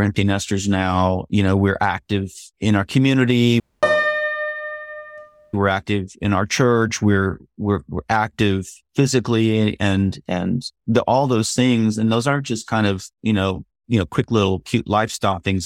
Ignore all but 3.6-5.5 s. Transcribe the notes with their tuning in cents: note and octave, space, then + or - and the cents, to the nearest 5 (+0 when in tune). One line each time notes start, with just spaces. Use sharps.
D5 +45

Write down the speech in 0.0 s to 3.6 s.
We're empty nesters now. You know, we're active in our community.